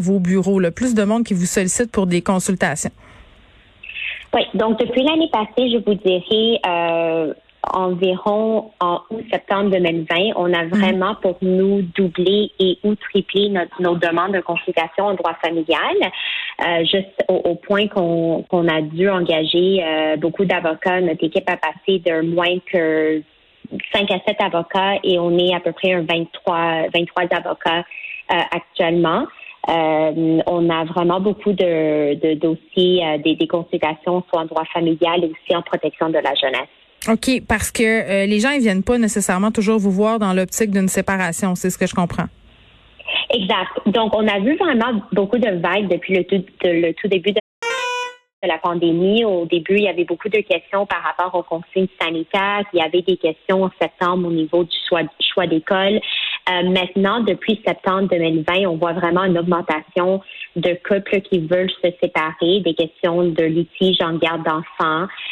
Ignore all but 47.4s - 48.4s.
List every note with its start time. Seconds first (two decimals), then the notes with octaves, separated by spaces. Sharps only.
47.62 A#4
47.70 C5
47.78 B4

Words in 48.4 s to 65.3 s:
la pandémie. Au début, il y avait beaucoup de questions par rapport aux consignes sanitaires. Il y avait des questions en septembre au niveau du choix, choix d'école. Euh, maintenant, depuis septembre 2020, on voit vraiment une augmentation de couples qui veulent se séparer, des questions de litige en garde d'enfants,